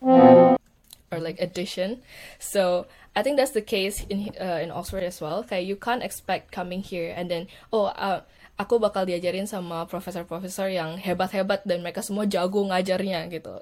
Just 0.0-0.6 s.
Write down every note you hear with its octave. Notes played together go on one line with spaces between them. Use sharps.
B2 F3 B3 C4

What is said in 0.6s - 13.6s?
or like addition. So I think that's the case in uh, in Oxford as well. Kayak you can't expect coming here and then oh uh, aku bakal diajarin sama profesor-profesor yang hebat-hebat dan mereka semua jago ngajarnya gitu.